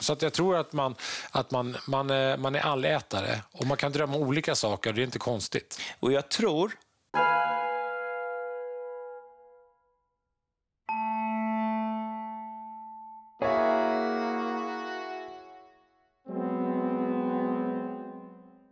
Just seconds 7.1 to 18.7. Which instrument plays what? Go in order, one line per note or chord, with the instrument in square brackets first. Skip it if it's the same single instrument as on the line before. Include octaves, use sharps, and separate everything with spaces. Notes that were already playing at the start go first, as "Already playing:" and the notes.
[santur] B4 F5 G#5 B5
[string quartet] A3 [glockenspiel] A5
[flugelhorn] A#3 [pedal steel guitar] E4 G#4 [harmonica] F#4 [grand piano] C#5 E5
[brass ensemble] F#3 G#3 B3 C4